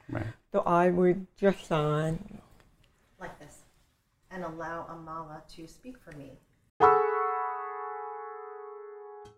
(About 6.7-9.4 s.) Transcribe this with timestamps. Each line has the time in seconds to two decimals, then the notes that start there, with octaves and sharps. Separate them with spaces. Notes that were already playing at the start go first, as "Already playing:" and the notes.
6.80 G#4 A4 F#5 B5 C#6 E6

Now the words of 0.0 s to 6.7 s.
Right. So I would just sign. Like this, and allow Amala to speak for me.